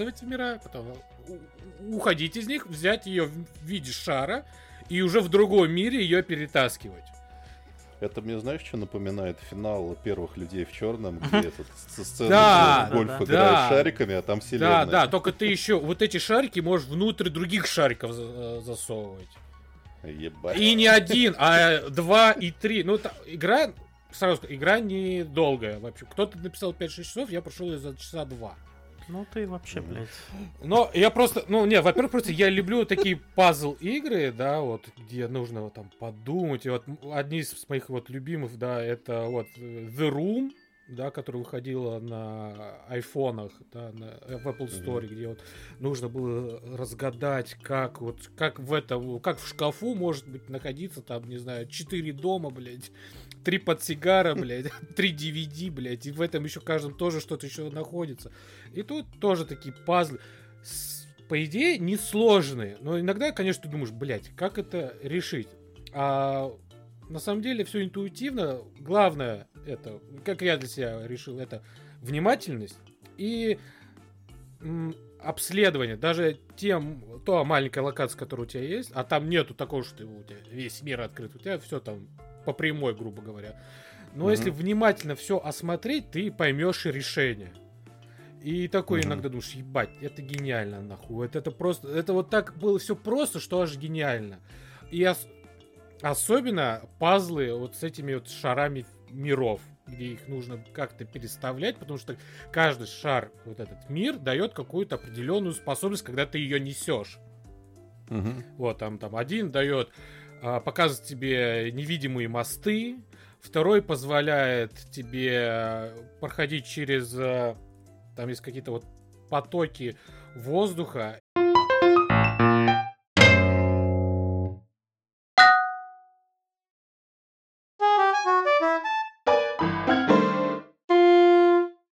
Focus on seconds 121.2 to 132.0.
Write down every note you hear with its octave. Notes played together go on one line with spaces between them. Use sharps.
F4
B5
C5
F4
D#6
A1
E7
A#2
G5
F#2 C5
F#5 D#6 F#6 A#6
G#4
G4
G#5
F#4
D5
E4
A5
A#4 B4 D5 G#5
G1 E3 B5
C4 E4 F#5 F6 G#6
D#3 G3 A3 D4 C5
F4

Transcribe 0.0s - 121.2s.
в эти мира, потом уходить из них, взять ее в виде шара и уже в другом мире ее перетаскивать. Это мне, знаешь, что напоминает? Финал первых людей в черном, где этот сцена, Да, гольф да, да. играют Да. шариками, а там вселенная. Да, да, только ты еще вот эти шарики можешь внутрь других шариков э, засовывать. Ебать. И не один, а два и три. Ну, та- игра, сразу скажу, игра недолгая вообще. Кто-то написал 5-6 часов, я прошел ее за часа два. Ну ты вообще, блядь. Но я просто, ну, не, во-первых, просто я люблю такие пазл-игры, да, вот, где нужно вот там подумать. И вот одни из моих вот любимых, да, это вот э, The Room, да, которая выходила на айфонах, да, на, э, в Apple Store, где вот нужно было разгадать, как вот, как в этом, как в шкафу может быть находиться там, не знаю, 4 дома, блядь, три подсигара, блядь, три DVD, блядь, и в этом еще каждом тоже что-то еще находится. И тут тоже такие пазлы. С- По идее, несложные. Но иногда, конечно, ты думаешь, блядь, как это решить? А на самом деле все интуитивно. Главное это, как я для себя решил, это внимательность и обследование. Даже тем, то маленькая локация, которая у тебя есть, а там нету такого, что ты- у тебя весь мир открыт, у тебя все там по прямой, грубо говоря. Но Мгм. если внимательно все осмотреть, ты поймешь решение. И такой Мгм. иногда думаешь, ебать, это гениально, нахуй. Вот это просто, это вот так было все просто, что аж гениально. И ос- особенно пазлы вот с этими вот шарами миров, где их нужно как-то переставлять, потому что каждый шар, вот этот мир, дает какую-то определенную способность, когда ты ее несешь. Мгм. Вот, там, там один дает, показывает тебе невидимые мосты, второй позволяет тебе э, проходить через, э, там есть какие-то вот потоки воздуха,